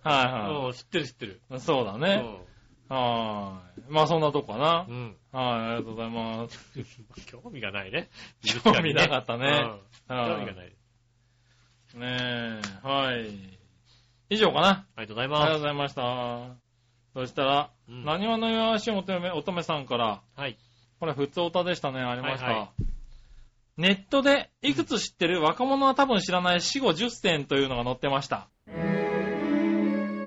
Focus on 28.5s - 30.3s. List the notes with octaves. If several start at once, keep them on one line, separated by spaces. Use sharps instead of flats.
D#2 E3 G3 G#4
G#3 D4 E4
C#5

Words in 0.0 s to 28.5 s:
はいはうん、知ってる知ってる。い。そうだね。はーい。まあそんなとこかなう。ん。はい、ありがとうございます。興味がないね。興味なかったね興味がない。ねえ、はい。以上かな。ありがとうございありがとうごまざいました。そしたら、うん何話のよし乙女乙女さんから、す。はい。これ普通歌でしたね、ありました。はいはいネットで、いくつ知ってる？若者は多分知らない死後10選というのが載ってました。